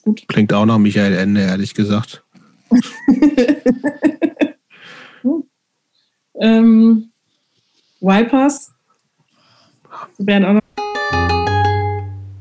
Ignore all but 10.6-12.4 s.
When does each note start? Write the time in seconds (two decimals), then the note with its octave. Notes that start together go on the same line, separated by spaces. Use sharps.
10.78 G#4
10.95 D5
11.12 F2 G#4
11.29 G#4
11.47 G2 G#5
11.65 G#4